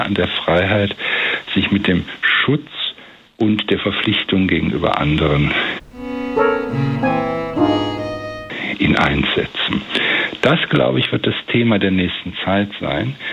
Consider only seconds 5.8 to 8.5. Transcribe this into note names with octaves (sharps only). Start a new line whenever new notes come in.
B3 C#4
A4 A#4 C#5
A#2 C#3 A#3
E3 C4 G#5
G#2 B2 D4 D#4 F4 G#4
D#5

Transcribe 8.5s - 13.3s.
in einsetzen. Das, glaube ich, wird das Thema der nächsten Zeit sein.